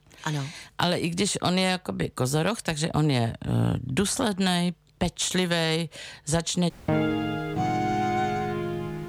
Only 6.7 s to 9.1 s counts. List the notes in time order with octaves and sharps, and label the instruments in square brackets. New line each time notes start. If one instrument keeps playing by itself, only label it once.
[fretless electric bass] A2 A3 [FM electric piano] D#3 [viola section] G#4 F5
[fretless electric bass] A2 C3 F3 [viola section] G#3 F4 [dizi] F#5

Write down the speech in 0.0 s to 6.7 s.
Ano. Ale i když on je jakoby kozoroch, takže on je uh, důsledný, pečlivý, začne